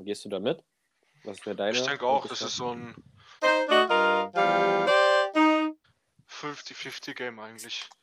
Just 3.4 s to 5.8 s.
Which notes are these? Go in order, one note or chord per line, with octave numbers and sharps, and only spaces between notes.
D#4 C5
A3 D4 F#4 D#5
G2 F4 A#4 D#5 F5
E2 F3 G3 G4 F5
G4 C5 D5
D#4